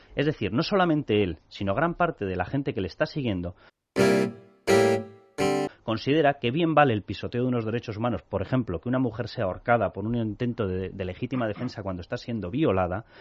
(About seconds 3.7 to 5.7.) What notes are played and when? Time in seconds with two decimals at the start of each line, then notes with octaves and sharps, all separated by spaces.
3.96 C2 A#2 G3 A#3 E4
4.68 A2 G3 A#3 E4 G4
5.38 D3 G3 C4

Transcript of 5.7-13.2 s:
considera que bien vale el pisoteo de unos derechos humanos, por ejemplo, que una mujer sea ahorcada por un intento de, de legítima defensa cuando está siendo violada,